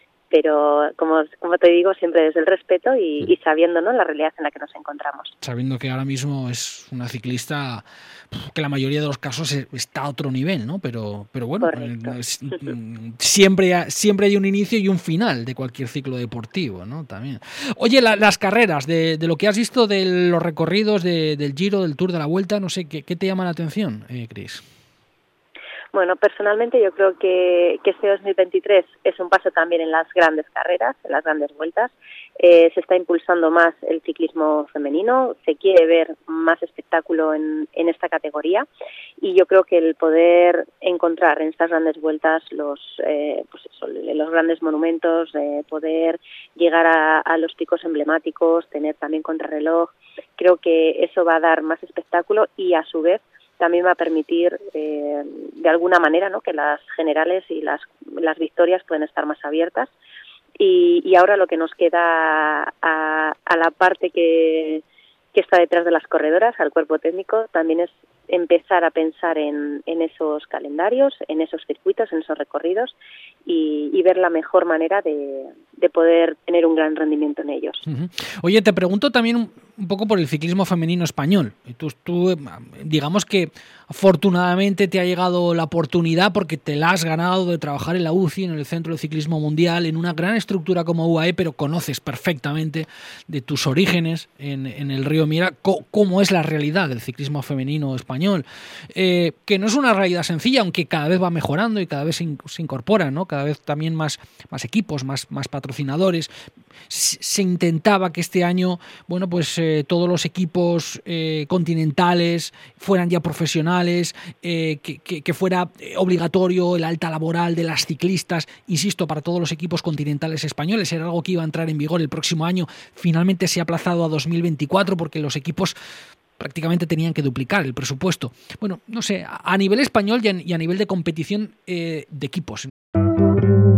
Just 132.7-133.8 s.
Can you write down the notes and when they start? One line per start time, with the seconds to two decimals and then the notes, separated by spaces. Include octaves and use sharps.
132.95 G2 E4
133.17 G2 G3
133.38 A#2
133.42 G#2 G3